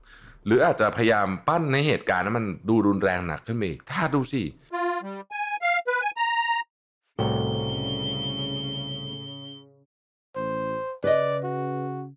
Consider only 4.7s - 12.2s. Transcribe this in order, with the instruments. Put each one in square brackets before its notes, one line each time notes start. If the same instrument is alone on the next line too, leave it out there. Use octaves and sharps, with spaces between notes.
[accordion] F4
G3
G#5
F5
B4
G#5
A#5
[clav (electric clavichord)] C2 F#4 G4 [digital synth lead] A2 [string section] C#3 [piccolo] G7
[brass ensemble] A1 [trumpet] C5
[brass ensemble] C#3 [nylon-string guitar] B4 D#5 [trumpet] D5
[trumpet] F#4